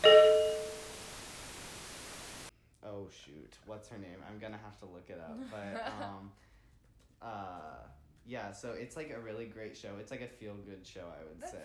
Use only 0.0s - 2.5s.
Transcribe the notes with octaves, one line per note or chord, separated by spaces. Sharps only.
A4 D#5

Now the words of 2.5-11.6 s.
oh shoot, what's her name? I'm gonna have to look it up, but um, uh, yeah, so it's like a really great show. It's like a feel good show, I would That's say.